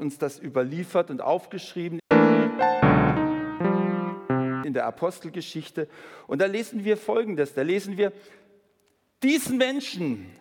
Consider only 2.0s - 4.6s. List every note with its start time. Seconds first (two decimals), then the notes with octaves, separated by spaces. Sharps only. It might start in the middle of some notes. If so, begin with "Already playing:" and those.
2.11 E3 A3 A#3 D4 A#4 B4
2.59 C5 F#5 A5
2.82 C#2 B2 D3 F#3
3.17 D#4
3.60 F3 G3
4.30 C3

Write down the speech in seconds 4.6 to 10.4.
in der Apostelgeschichte. Und da lesen wir Folgendes, da lesen wir, diesen Menschen